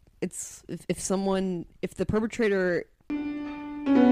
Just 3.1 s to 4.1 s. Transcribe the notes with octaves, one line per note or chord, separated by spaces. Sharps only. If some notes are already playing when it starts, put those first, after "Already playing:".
Already playing: D4
C#4
B3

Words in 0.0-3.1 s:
it's if, if someone if the perpetrator